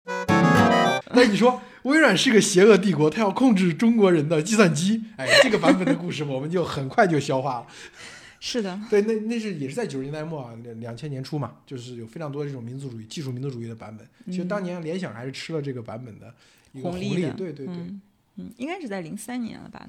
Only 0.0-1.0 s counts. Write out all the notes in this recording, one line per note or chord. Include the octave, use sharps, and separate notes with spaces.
F#3 B4
D3 F3 G#3 C4 E4 A4 C#5
D2 E3 A#3 C4 G#4 C#5
E3 F#3 A#3 G6
C4 D#5 B5
C3 C5 D5 G5 A5 D6